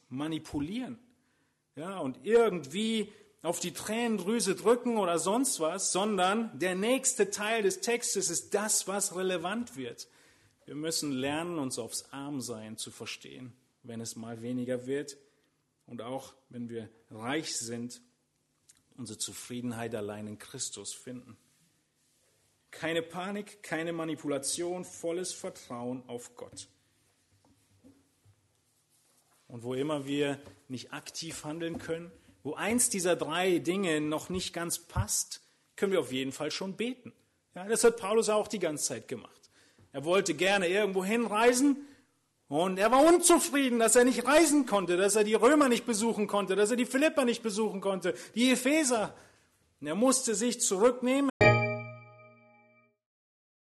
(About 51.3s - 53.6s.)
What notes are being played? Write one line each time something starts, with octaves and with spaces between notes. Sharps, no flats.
A#2 G#4 D#5 D7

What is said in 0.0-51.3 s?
manipulieren. Ja, und irgendwie auf die Tränendrüse drücken oder sonst was, sondern der nächste Teil des Textes ist das, was relevant wird. Wir müssen lernen, uns aufs Armsein zu verstehen, wenn es mal weniger wird und auch wenn wir reich sind, unsere Zufriedenheit allein in Christus finden. Keine Panik, keine Manipulation, volles Vertrauen auf Gott. Und wo immer wir nicht aktiv handeln können, wo eins dieser drei Dinge noch nicht ganz passt, können wir auf jeden Fall schon beten. Ja, das hat Paulus auch die ganze Zeit gemacht. Er wollte gerne irgendwo hinreisen und er war unzufrieden, dass er nicht reisen konnte, dass er die Römer nicht besuchen konnte, dass er die Philipper nicht besuchen konnte, die Epheser. Und er musste sich zurücknehmen,